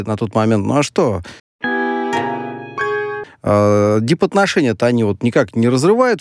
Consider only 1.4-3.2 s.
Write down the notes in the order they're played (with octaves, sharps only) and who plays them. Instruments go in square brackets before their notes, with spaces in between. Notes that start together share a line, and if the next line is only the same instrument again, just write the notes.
[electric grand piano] B3 [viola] E4 G4 [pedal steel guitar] G#5
[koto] A#2 C#3 A#4
[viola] G#4 [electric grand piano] C#6 G6 G#6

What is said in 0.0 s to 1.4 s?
на тот момент, ну а что,